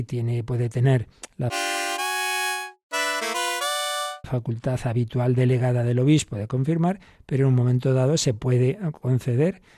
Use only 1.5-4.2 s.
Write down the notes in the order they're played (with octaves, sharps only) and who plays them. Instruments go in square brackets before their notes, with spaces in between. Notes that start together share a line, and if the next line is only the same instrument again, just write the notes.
[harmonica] D4 F4 G4
F#4 G#5
D4 B4 E5
A3 A#3 E4
F4 B4 B5
D5 F#5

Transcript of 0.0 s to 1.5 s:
tiene, puede tener la